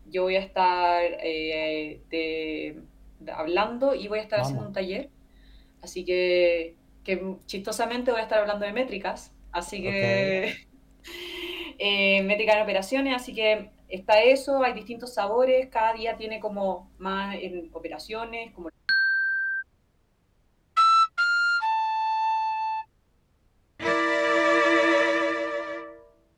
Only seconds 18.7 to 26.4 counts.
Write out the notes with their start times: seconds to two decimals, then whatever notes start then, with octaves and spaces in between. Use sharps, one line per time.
18.89 G6
20.76 E6
21.17 F6
21.61 A5
23.81 E4 A#4 D5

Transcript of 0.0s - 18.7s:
Yo voy a estar eh, hablando y voy a estar haciendo un taller. Así que, que, chistosamente voy a estar hablando de métricas. Así que eh, métrica en operaciones. Así que está eso, hay distintos sabores, cada día tiene como más en operaciones, como